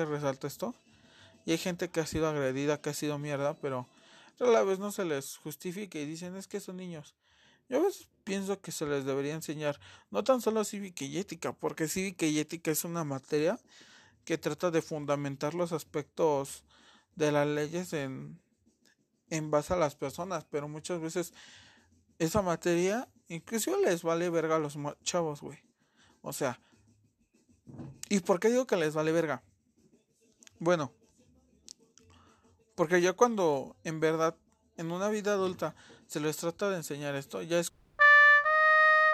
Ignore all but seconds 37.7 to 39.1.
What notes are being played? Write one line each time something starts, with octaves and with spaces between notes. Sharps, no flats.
D5
D#5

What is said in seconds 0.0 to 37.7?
resalta esto. Y hay gente que ha sido agredida, que ha sido mierda, pero a la vez no se les justifica y dicen es que son niños. Yo a veces pienso que se les debería enseñar no tan solo cívica y ética, porque cívica y ética es una materia que trata de fundamentar los aspectos de las leyes en, en base a las personas, pero muchas veces esa materia inclusive les vale verga a los chavos, güey. O sea, ¿y por qué digo que les vale verga? Bueno, porque ya cuando en verdad en una vida adulta se les trata de enseñar esto, ya es